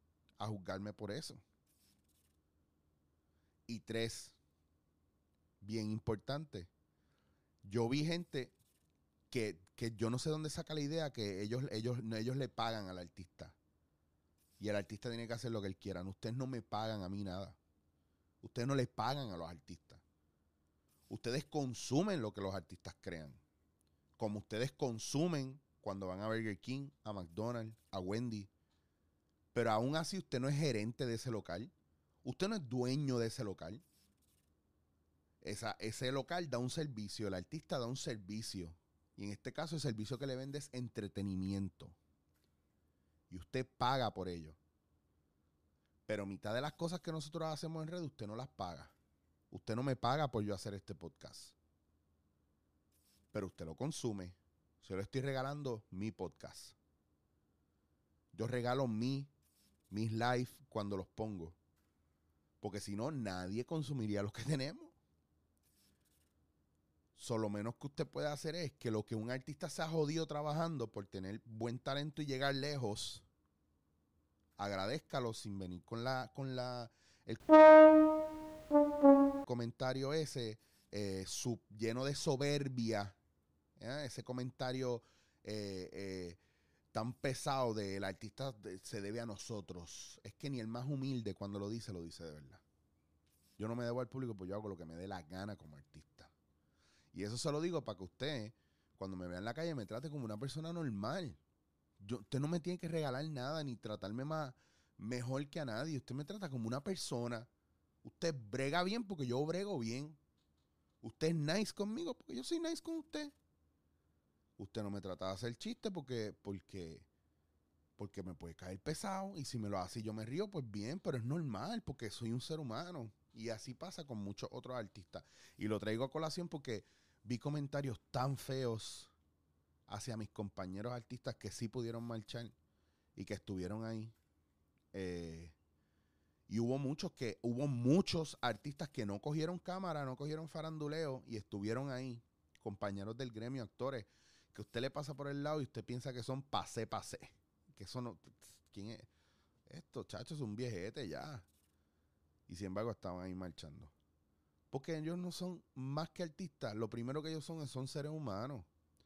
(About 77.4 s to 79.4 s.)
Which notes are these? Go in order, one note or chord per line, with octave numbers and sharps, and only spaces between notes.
D#4
D4
C#4